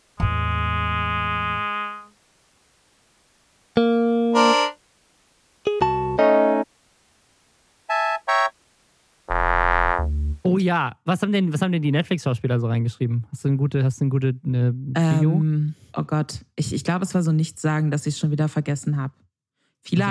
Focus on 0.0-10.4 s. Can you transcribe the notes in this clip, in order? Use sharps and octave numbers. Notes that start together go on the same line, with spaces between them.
E2 A2 G#3
A#3
D4 A#4 C5
G#4
C2 F#4 A5
A3 C#4 D#4 D#5
E5 G#5 A5
C#5 E5 G5 A#5 C#6
D#1 F2
D2